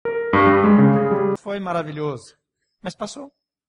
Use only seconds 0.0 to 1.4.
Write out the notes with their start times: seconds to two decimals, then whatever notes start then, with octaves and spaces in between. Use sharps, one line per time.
0.05 A#4
0.33 G2
0.46 G3
0.64 G#3
0.78 C#3
0.96 G#4
1.11 G3